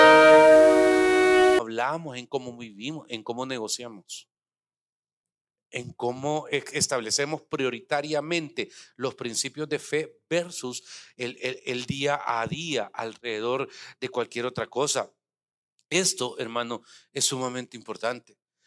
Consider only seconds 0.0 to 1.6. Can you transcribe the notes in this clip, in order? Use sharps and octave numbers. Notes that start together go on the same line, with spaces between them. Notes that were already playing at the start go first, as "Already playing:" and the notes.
Already playing: D#4 A#4
F#4